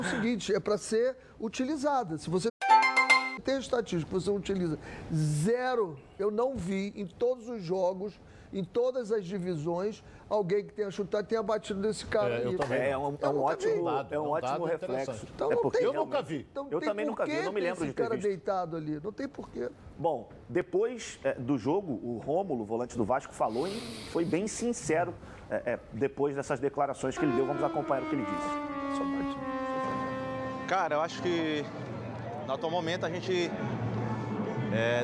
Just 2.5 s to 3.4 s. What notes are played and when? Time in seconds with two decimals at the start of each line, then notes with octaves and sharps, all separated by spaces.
2.62 G5
2.69 C4 G4 A5
2.82 C6
2.97 C6
3.10 C6